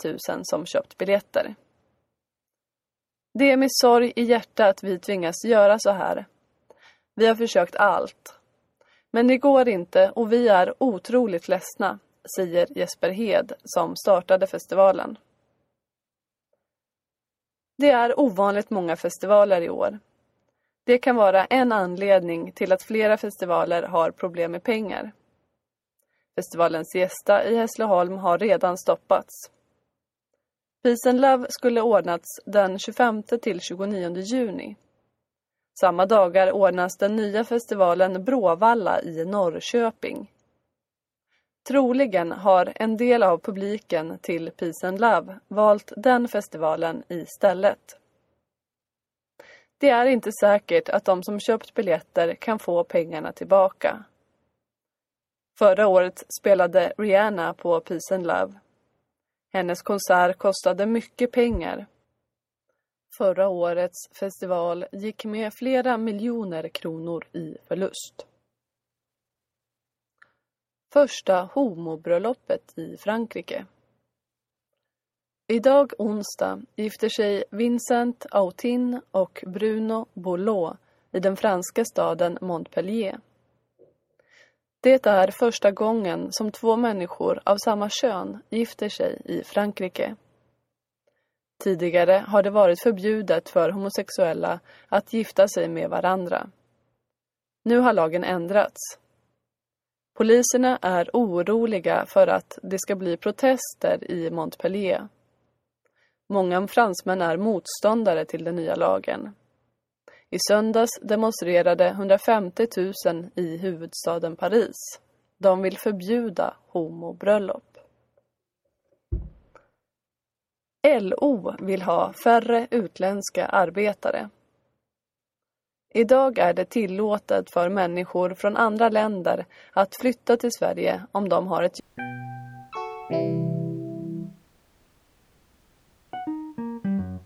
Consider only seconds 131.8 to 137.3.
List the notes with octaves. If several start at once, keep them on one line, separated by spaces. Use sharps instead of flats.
B2 G5
F#4 A4 C#6 E6
C3 E3 G3 E4
F#5
D#4
A#3
G3
F#2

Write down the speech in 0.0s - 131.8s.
000 som köpt biljetter. Det är med sorg i hjärtat vi tvingas göra så här. Vi har försökt allt. Men det går inte och vi är otroligt ledsna, säger Jesper Hed som startade festivalen. Det är ovanligt många festivaler i år. Det kan vara en anledning till att flera festivaler har problem med pengar. Festivalens gästa i Hässleholm har redan stoppats. Peace and Love skulle ordnats den 25 till 29 juni. Samma dagar ordnas den nya festivalen Bråvalla i Norrköping. Troligen har en del av publiken till Peace and Love valt den festivalen istället. Det är inte säkert att de som köpt biljetter kan få pengarna tillbaka. Förra året spelade Rihanna på Peace and Love. Hennes konsert kostade mycket pengar. Förra årets festival gick med flera miljoner kronor i förlust. Första homobröllopet i Frankrike. Idag onsdag gifter sig Vincent Autin och Bruno Boulot i den franska staden Montpellier. Det är första gången som två människor av samma kön gifter sig i Frankrike. Tidigare har det varit förbjudet för homosexuella att gifta sig med varandra. Nu har lagen ändrats. Poliserna är oroliga för att det ska bli protester i Montpellier. Många fransmän är motståndare till den nya lagen. I söndags demonstrerade 150 000 i huvudstaden Paris. De vill förbjuda homobröllop. LO vill ha färre utländska arbetare. Idag är det tillåtet för människor från andra länder att flytta till Sverige om de har ett